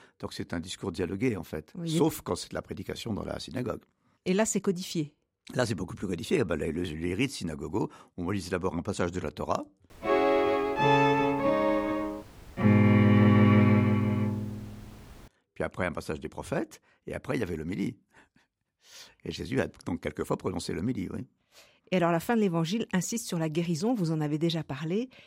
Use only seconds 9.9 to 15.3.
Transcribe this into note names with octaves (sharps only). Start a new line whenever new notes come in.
C#4 E4 F#4 G#4 C#5
C#3 G#4 A4 A5
G#3 D#4 C#5
G#2 B2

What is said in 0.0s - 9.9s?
Donc c'est un discours dialogué en fait, sauf quand c'est de la prédication dans la synagogue. Et là c'est codifié. Là c'est beaucoup plus codifié. Ben, les, les, rites synagogaux, on lisait d'abord un passage de la Torah,